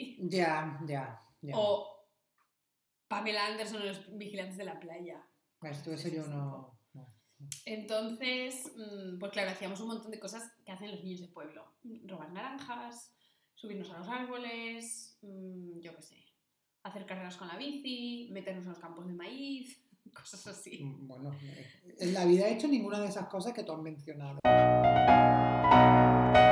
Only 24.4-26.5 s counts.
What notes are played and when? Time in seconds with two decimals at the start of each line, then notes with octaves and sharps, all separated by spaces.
24.44 B1 B2 D#5 F#5
24.84 F5
24.96 F#5
25.08 B1 B2 F5 G#5
25.64 B5
25.71 B1 B2 F#5 A#5
26.34 D#5 F#5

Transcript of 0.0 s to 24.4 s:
Ya, ya, ya. O Pamela Anderson en los vigilantes de la playa. Pues todo eso yo no... no. Entonces, mm, pues claro, hacíamos un montón de cosas que hacen los niños de pueblo. Robar naranjas, subirnos a los árboles, mm, yo qué sé, hacer carreras con la bici, meternos en los campos de maíz, cosas así. Bueno, eh, en la vida he hecho ninguna de esas cosas que tú has mencionado.